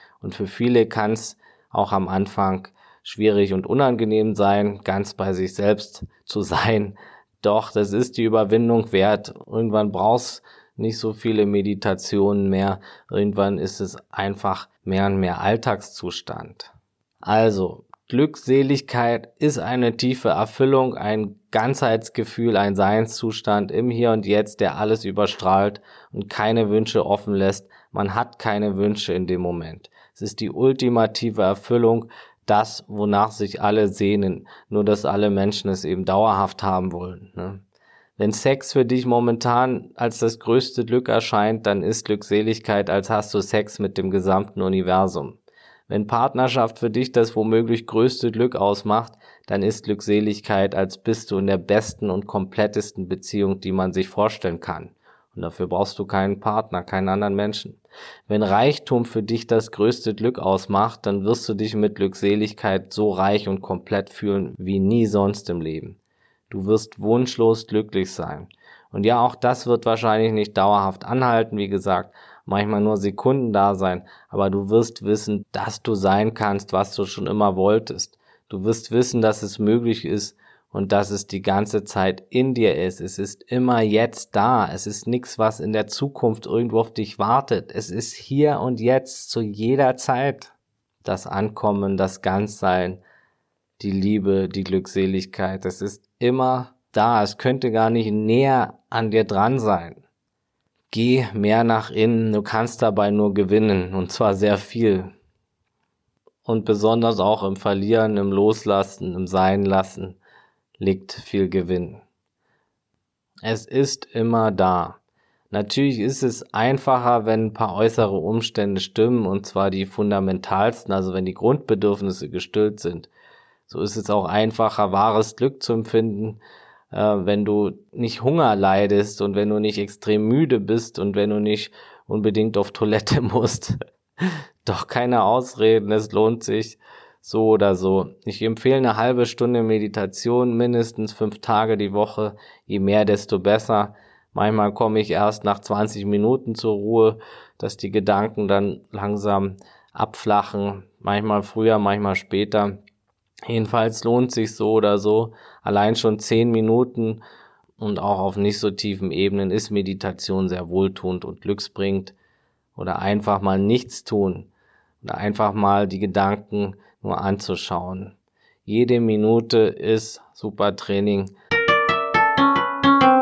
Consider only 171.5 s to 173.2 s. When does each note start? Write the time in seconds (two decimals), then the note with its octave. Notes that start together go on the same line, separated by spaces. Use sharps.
171.51 A#4
171.68 D5
171.89 E5
172.14 A4
172.37 C#4
172.56 B4
172.83 C#4
173.01 C4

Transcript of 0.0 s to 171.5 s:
Und für viele kann es auch am Anfang schwierig und unangenehm sein, ganz bei sich selbst zu sein. Doch das ist die Überwindung wert. Irgendwann brauchst nicht so viele Meditationen mehr. Irgendwann ist es einfach mehr und mehr Alltagszustand. Also, Glückseligkeit ist eine tiefe Erfüllung, ein Ganzheitsgefühl, ein Seinszustand im Hier und Jetzt, der alles überstrahlt und keine Wünsche offen lässt. Man hat keine Wünsche in dem Moment. Es ist die ultimative Erfüllung, das, wonach sich alle sehnen, nur dass alle Menschen es eben dauerhaft haben wollen. Ne? Wenn Sex für dich momentan als das größte Glück erscheint, dann ist Glückseligkeit, als hast du Sex mit dem gesamten Universum. Wenn Partnerschaft für dich das womöglich größte Glück ausmacht, dann ist Glückseligkeit, als bist du in der besten und komplettesten Beziehung, die man sich vorstellen kann. Und dafür brauchst du keinen Partner, keinen anderen Menschen. Wenn Reichtum für dich das größte Glück ausmacht, dann wirst du dich mit Glückseligkeit so reich und komplett fühlen wie nie sonst im Leben. Du wirst wunschlos glücklich sein. Und ja, auch das wird wahrscheinlich nicht dauerhaft anhalten, wie gesagt, manchmal nur Sekunden da sein, aber du wirst wissen, dass du sein kannst, was du schon immer wolltest. Du wirst wissen, dass es möglich ist und dass es die ganze Zeit in dir ist. Es ist immer jetzt da. Es ist nichts, was in der Zukunft irgendwo auf dich wartet. Es ist hier und jetzt zu jeder Zeit. Das Ankommen, das Ganzsein, die Liebe, die Glückseligkeit. Es ist immer da. Es könnte gar nicht näher an dir dran sein. Geh mehr nach innen. Du kannst dabei nur gewinnen. Und zwar sehr viel. Und besonders auch im Verlieren, im Loslassen, im Sein lassen liegt viel Gewinn. Es ist immer da. Natürlich ist es einfacher, wenn ein paar äußere Umstände stimmen, und zwar die fundamentalsten, also wenn die Grundbedürfnisse gestillt sind. So ist es auch einfacher, wahres Glück zu empfinden, äh, wenn du nicht Hunger leidest und wenn du nicht extrem müde bist und wenn du nicht unbedingt auf Toilette musst. Doch keine Ausreden, es lohnt sich so oder so. Ich empfehle eine halbe Stunde Meditation, mindestens fünf Tage die Woche. Je mehr, desto besser. Manchmal komme ich erst nach 20 Minuten zur Ruhe, dass die Gedanken dann langsam abflachen. Manchmal früher, manchmal später. Jedenfalls lohnt sich so oder so. Allein schon zehn Minuten und auch auf nicht so tiefen Ebenen ist Meditation sehr wohltuend und glücksbringend. Oder einfach mal nichts tun. Oder einfach mal die Gedanken nur anzuschauen. Jede Minute ist super Training.